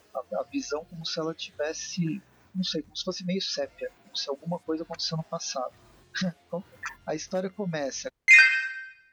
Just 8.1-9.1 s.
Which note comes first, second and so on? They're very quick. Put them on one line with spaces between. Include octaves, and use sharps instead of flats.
C7 D#7 A#6 E7 G6